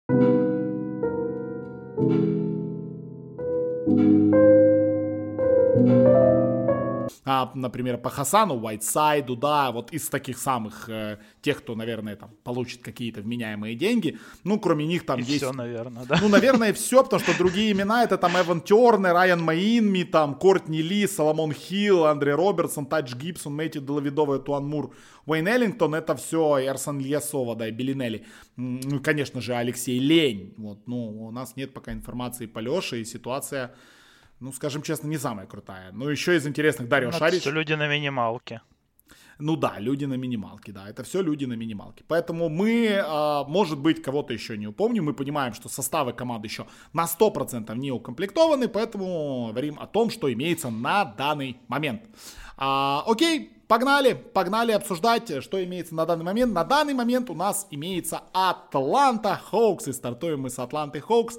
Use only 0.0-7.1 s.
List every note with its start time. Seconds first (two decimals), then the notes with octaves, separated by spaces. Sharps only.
0.09 C3 D#3 G3 B3 B4
1.03 A#4
1.97 C3 E3 G#3 A4
3.38 B4
3.86 G#2 D#3 G#3 B3
4.33 C5
5.39 C5
5.43 B4
5.58 A#4
5.74 B2 G3 B3 A#4
5.90 C5
6.06 D5
6.14 E5
6.22 D#5
6.68 C#5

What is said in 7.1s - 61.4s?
а, например, по Хасану Уайтсайду, да, вот из таких самых, э, тех, кто, наверное, там получит какие-то вменяемые деньги, ну, кроме них там И есть... все, наверное, да? Ну, наверное, все, потому что другие имена, это там Эван Тернер, Райан Маинми, там Кортни Ли, Соломон Хилл, Андрей Робертсон, Тач Гибсон, Мэтти Делавидова, Туан Мур, Уэйн Эллингтон, это все Эрсон Ильясова, да, и Белинелли. Ну, конечно же, Алексей Лень. Вот, ну, у нас нет пока информации по Леше, и ситуация, ну, скажем честно, не самая крутая. Ну, еще из интересных Дарио ну, Шарич. люди на минималке. Ну да, люди на минималке, да, это все люди на минималке. Поэтому мы, а, может быть, кого-то еще не упомним, мы понимаем, что составы команды еще на 100% не укомплектованы, поэтому говорим о том, что имеется на данный момент. А, окей, погнали, погнали обсуждать, что имеется на данный момент. На данный момент у нас имеется Атланта Хоукс, и стартуем мы с Атланты Хоукс.